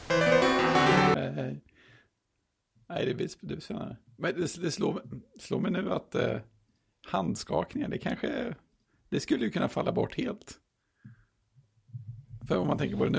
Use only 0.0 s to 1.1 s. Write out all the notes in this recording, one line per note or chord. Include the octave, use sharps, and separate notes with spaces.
E3 C5
D5
B3
C5
C4 F#4
E2
D3 F#4
G4
F#3
A4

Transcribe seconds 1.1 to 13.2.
eh, nej, det blir, det blir spännande. Men det, det slår, slår mig nu att eh, handskakningar, det kanske, det skulle ju kunna falla bort helt. För om man tänker på det